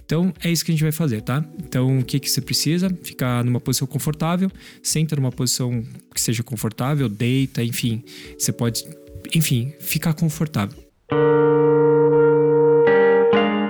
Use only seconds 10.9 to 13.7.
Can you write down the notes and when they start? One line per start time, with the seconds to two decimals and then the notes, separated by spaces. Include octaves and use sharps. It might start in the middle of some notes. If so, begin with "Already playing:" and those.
11.12 D3 A#4
12.10 A#4
12.87 G3 C#4
13.33 G#3 D4 F5